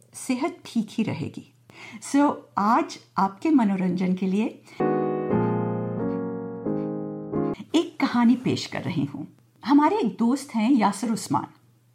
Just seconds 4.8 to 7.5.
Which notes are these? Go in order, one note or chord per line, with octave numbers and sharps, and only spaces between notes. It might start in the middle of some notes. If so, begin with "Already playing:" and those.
Already playing: D#3 G#3 B3 D4 F#4
A#2 F3 G#3 C4
F#3 A#3 C#4
D#3 G#3 C4
D#3 G#3 C#4 F4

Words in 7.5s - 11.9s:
एक कहानी पेश कर रही हूँ। हमारे एक दोस्त हैं यासर उस्मान।